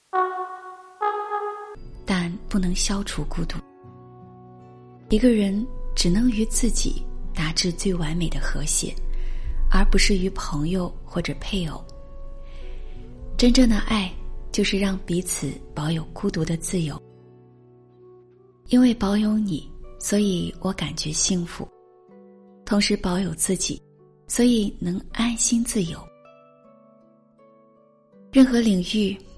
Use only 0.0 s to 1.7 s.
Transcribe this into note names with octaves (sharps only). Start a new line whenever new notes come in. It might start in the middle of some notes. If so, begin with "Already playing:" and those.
F#4
G#4
G#4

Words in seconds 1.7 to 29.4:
但不能消除孤独。一个人只能与自己。”达至最完美的和谐，而不是与朋友或者配偶。真正的爱，就是让彼此保有孤独的自由。因为保有你，所以我感觉幸福；同时保有自己，所以能安心自由。任何领域，